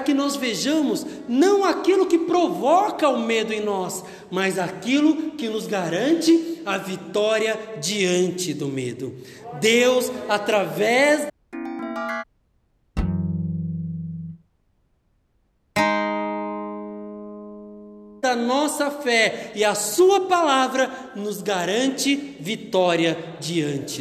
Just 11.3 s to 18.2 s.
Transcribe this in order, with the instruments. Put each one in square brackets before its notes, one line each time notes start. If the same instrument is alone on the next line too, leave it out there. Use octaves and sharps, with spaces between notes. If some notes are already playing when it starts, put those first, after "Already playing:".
[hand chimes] B3 C#4 E4
G5
A#3 E5
E5 G#5 D6 F6
C#6 F#6 G#6 B6 C7
[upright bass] F#2 E3
[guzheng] G#3 D#4